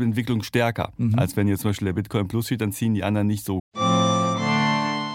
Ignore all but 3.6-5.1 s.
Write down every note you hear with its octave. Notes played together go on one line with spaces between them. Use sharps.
A2 F3 C4 D6
D3 A3 D4 C6